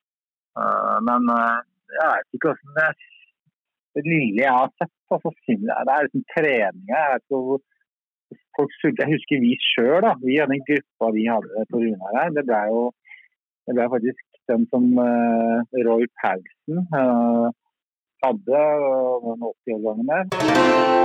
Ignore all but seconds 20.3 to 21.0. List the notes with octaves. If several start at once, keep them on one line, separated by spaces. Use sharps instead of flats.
F#3
A3 D#4
A#3
A3 C4 F4